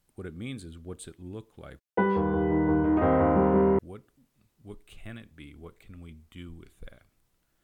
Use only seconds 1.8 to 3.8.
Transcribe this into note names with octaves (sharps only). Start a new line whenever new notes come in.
G3 B4
D#2
D#2
D#3
D#2
D#3
D#4
D#2 C4
D#2
G3
G3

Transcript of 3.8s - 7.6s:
What what can it be? What can we do with that?